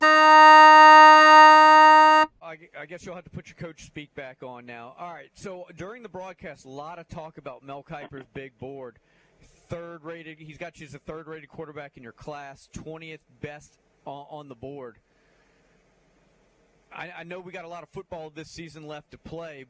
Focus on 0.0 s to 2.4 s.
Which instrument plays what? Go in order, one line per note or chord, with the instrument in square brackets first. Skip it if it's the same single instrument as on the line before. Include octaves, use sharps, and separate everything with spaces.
[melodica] D#4 A#5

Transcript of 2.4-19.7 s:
I, I guess you'll have to put your coach speak back on now. All right. So during the broadcast, a lot of talk about Mel Kiper's big board. Third rated. He's got you as a third rated quarterback in your class, 20th best on, on the board. I, I know we got a lot of football this season left to play,